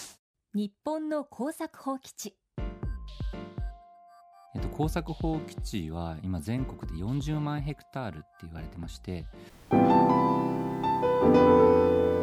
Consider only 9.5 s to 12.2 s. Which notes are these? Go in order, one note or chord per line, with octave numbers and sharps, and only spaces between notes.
C3 E3 G3 B3 F4 G5
A5
B5
A5
B4
F2 D3 F3 B3 G4
B4
A4
A4